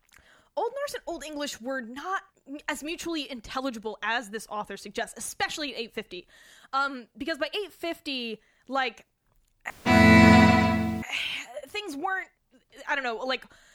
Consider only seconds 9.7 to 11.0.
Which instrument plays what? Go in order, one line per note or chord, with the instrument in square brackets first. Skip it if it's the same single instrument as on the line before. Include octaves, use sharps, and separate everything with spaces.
[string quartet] F2 A2 B3 E4 F#5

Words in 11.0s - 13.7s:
things weren't. I don't know, like